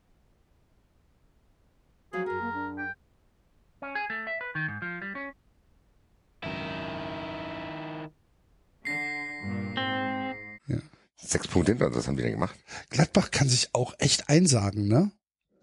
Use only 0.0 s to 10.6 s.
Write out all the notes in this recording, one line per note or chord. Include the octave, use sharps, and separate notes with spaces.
F3 F#3 C#4 F#4 G#4
F#2 G#4 A#4
A#3
D4
G5
C#4
G#4
A3
E5
B4
D#3
G#2
F3
G3
C#4
G#1 C#2 F#2 D#3 E4
D3 A#6 C7
G2 A#2
G#2 C4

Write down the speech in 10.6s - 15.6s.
Ja. Sechs Punkte hinter uns, was haben die denn gemacht? Gladbach kann sich auch echt einsagen, ne?